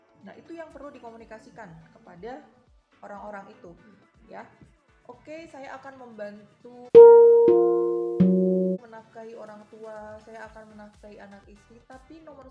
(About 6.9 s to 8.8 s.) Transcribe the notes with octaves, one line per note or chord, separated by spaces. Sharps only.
A#4
F4
F#3